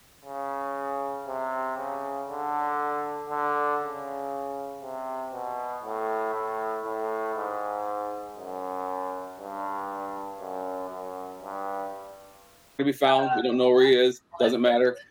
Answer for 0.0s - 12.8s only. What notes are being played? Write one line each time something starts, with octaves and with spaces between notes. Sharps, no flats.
C#3
C3
C#3
D3
D3
C#3
C3
B2
A2
A2
A2
G#2
F#2
G2
F#2
F#2
G2